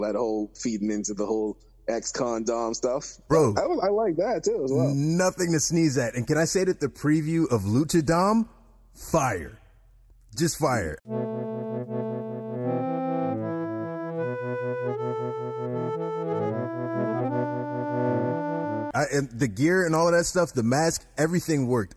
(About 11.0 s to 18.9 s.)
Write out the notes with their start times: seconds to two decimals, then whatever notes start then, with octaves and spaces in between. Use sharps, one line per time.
11.07 B2 A3
11.28 B2
11.47 B2
11.66 B2
11.86 B2 A3
12.05 B2
12.24 B2
12.43 B2
12.63 E3 C4
12.82 E3
13.02 E3
13.21 A2
13.40 E3 E4
13.60 A2
13.80 E3
13.99 E3
14.17 B2 B4
14.37 B2
14.57 B2
14.76 B2
14.85 G#4
14.95 B2 A4
15.15 B2
15.33 B2
15.53 B2
15.72 E3 A4
15.92 E3
15.99 A4
16.12 E3
16.25 G#4
16.30 A2 A4
16.39 G#4
16.49 B2 E4
16.69 B2
16.89 B2
16.95 G#3
17.03 A3
17.08 B2 B3
17.19 C4
17.27 B2 D4
17.47 B2
17.66 B2
17.86 B2
18.05 A2
18.24 E3
18.44 E3
18.63 A2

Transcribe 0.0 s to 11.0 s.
That whole feeding into the whole ex-con Dom stuff. Bro. I, I, like that too as well. Nothing to sneeze at. And can I say that the preview of Lucha Dom fire. Just fire.